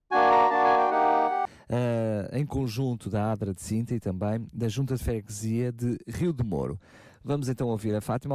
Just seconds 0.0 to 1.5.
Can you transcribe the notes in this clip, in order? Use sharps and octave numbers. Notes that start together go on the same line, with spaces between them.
A#3 D4 F#4 G#5
A#5
A#3 D4 F#4 A5
G#5
G5
A#3 D#4 G4 F#5
G4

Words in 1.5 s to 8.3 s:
eh, em conjunto da Adra de Sinta e também da Junta de Freguesia de Rio de Moro. Vamos então ouvir a Fátima.